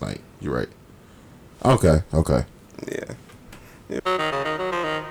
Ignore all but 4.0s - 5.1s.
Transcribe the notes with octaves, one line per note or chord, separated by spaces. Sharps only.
F#3
D#3
C#3
D#3
F#3
F3
D#3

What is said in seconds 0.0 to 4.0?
night. You're right. Okay, okay. Yeah. Yeah,